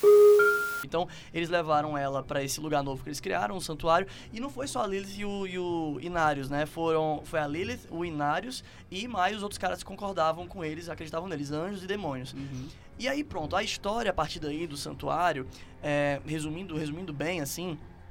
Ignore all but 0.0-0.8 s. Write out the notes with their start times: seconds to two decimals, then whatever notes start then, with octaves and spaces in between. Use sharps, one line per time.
0.03 G#4
0.39 F6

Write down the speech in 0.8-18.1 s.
Então, eles levaram ela para esse lugar novo que eles criaram, um santuário, e não foi só a Lilith e o, e o Inarius, né? Foram, foi a Lilith, o Inarius e mais os outros caras que concordavam com eles, acreditavam neles, anjos e demônios. Uhum. E aí, pronto, a história a partir daí do santuário, é, resumindo, resumindo bem, assim,